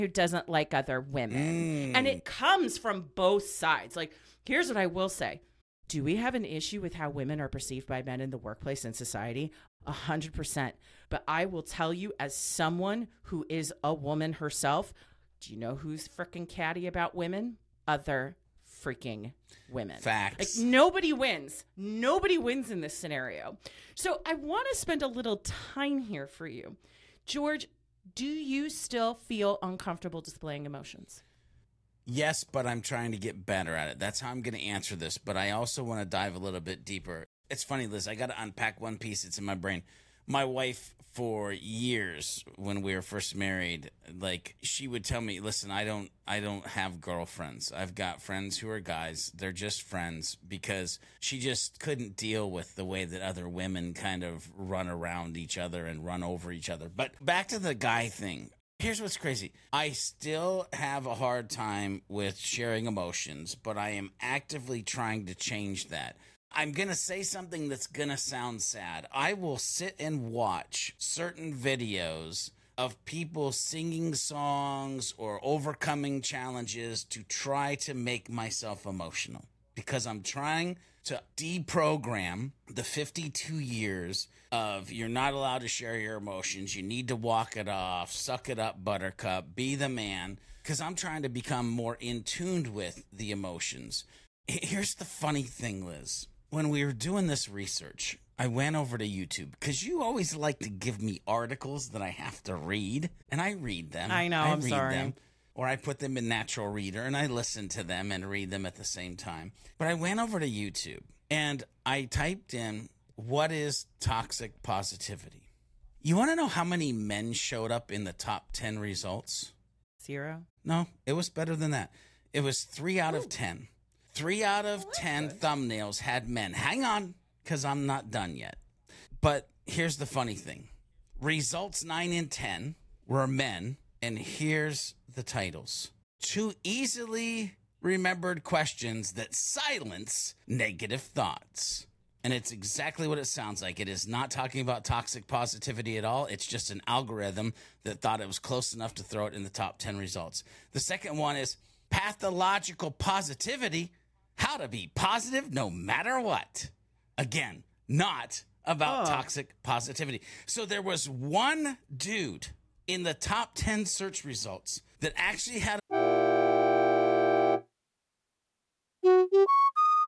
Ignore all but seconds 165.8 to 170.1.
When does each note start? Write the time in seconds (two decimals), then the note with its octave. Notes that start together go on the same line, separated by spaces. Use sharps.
165.92 A#2 E4 G4 F#5 G5
169.03 F#4
169.32 G4
169.47 C#6
169.76 D#6